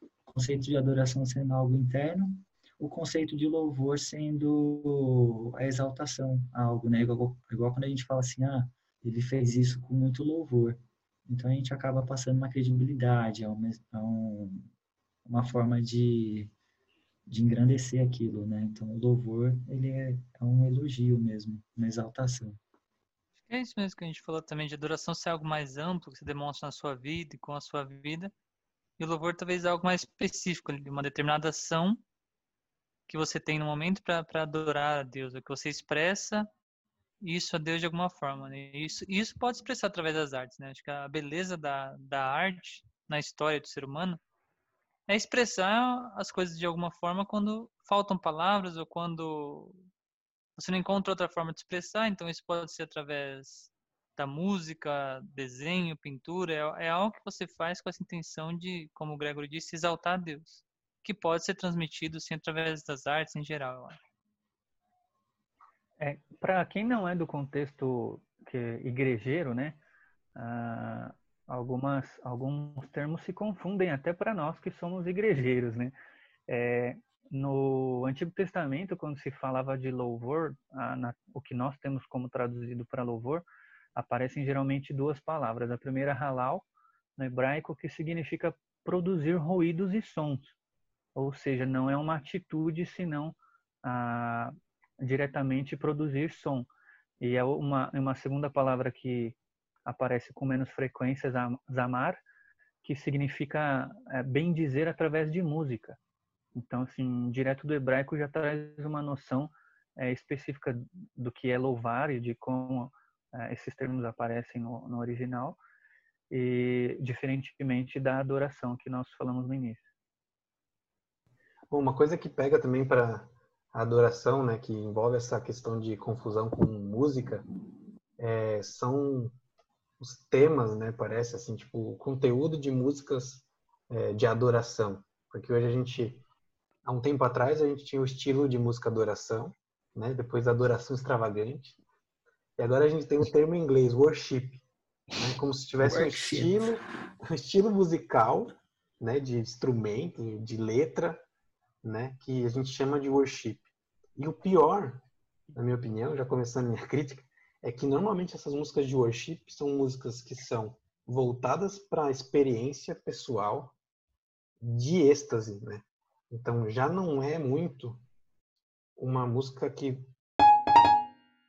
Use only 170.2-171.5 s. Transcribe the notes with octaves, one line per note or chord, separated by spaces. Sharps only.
G#5
G#5
A#5
G#5